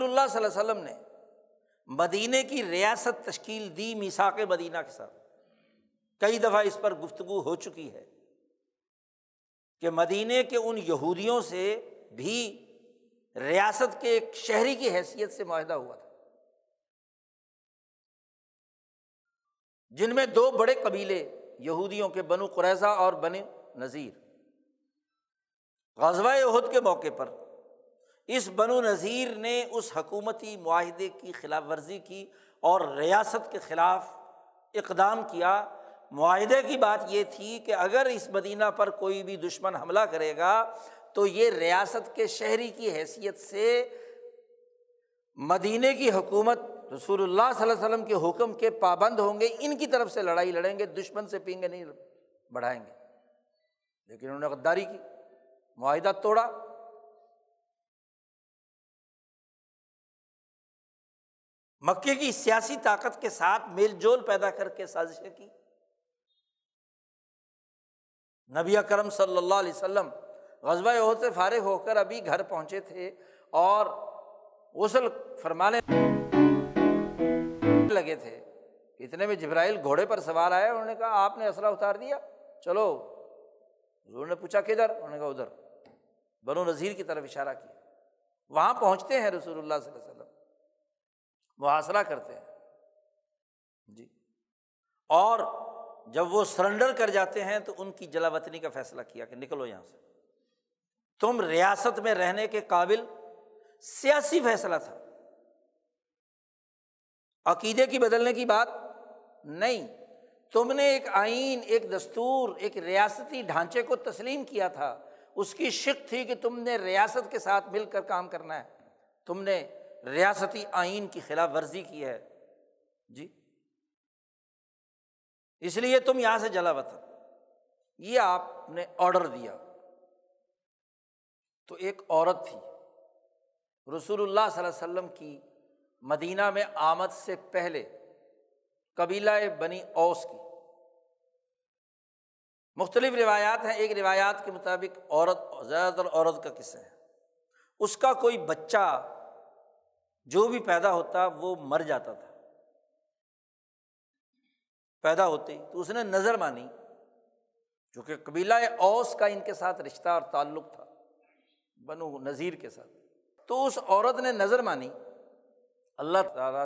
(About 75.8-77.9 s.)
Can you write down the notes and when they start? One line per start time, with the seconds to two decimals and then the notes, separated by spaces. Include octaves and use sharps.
75.88 C#3 E3 G#3 B3
76.32 C#3 G#3 D4 F#4
76.76 E3 G#3 D4 F#4
77.18 E3 B3 E4
77.62 A2 E3 B3 D4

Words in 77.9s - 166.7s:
لگے تھے۔ اتنے میں جبرائیل گھوڑے پر سوار آئے، انہوں نے کہا، آپ نے اسلحہ اتار دیا، چلو۔ حضور نے پوچھا، کدھر؟ انہوں نے کہا، ادھر۔ بنو نذیر کی طرف اشارہ کیا۔ وہاں پہنچتے ہیں رسول اللہ صلی اللہ علیہ وسلم۔ محاصرہ کرتے ہیں۔ جی۔ اور جب وہ سرنڈر کر جاتے ہیں تو ان کی جلا وطنی کا فیصلہ کیا کہ نکلو یہاں سے۔ تم ریاست میں رہنے کے قابل سیاسی فیصلہ تھا۔ عقیدے کی بدلنے کی بات نہیں۔ تم نے ایک آئین، ایک دستور، ایک ریاستی ڈھانچے کو تسلیم کیا تھا۔ اس کی شک تھی کہ تم نے ریاست کے ساتھ مل کر کام کرنا ہے۔ تم نے ریاستی آئین کی خلاف ورزی کی ہے۔ جی۔ اس لیے تم یہاں سے جلا وطن یہ آپ نے آڈر دیا۔ تو ایک عورت تھی۔ رسول اللہ صلی اللہ علیہ وسلم کی مدینہ میں آمد سے پہلے قبیلہ بنی اوس کی۔ مختلف روایات ہیں، ایک روایات کے مطابق عورت، زیادہ تر عورت کا قصہ ہے۔ اس کا کوئی بچہ جو بھی پیدا ہوتا وہ مر جاتا تھا۔ پیدا ہوتے تو اس نے نظر مانی، جو کہ قبیلہ اوس کا ان کے ساتھ رشتہ اور تعلق تھا۔ بنو نذیر کے ساتھ۔ تو اس عورت نے نظر مانی اللہ تعالیٰ